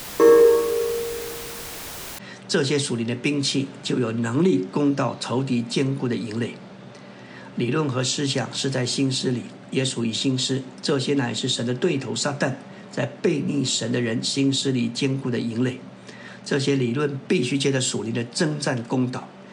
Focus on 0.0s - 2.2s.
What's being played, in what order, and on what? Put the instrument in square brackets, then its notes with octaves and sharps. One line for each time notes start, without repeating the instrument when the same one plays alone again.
[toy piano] E4 G4 G#4 A#4 D5 C#6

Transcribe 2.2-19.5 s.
这些属灵的兵器就有能力攻到仇敌坚固的营垒。理论和思想是在心思里，也属于心思。这些乃是神的对头撒旦在背逆神的人心思里坚固的营垒。这些理论必须借着属灵的征战攻倒。